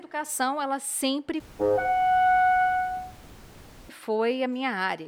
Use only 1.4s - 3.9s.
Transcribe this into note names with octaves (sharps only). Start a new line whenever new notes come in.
G#2
F#5